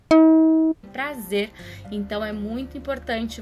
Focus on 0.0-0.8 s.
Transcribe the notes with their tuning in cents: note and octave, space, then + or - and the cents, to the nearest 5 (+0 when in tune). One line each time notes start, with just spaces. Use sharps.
D#4 +45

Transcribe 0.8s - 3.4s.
prazer. Então é muito importante